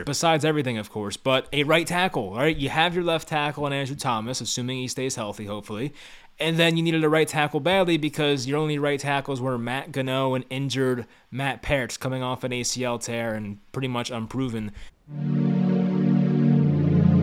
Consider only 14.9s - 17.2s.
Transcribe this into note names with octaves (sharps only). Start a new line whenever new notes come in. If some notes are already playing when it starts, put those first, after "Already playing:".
D3 F#3 A#3
F#2 D3 F3 G#3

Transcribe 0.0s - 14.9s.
Besides everything, of course, but a right tackle, right? You have your left tackle and Andrew Thomas, assuming he stays healthy, hopefully And then you needed a right tackle badly because your only right tackles were Matt Gono and injured Matt Peart coming off an ACL tear and pretty much unproven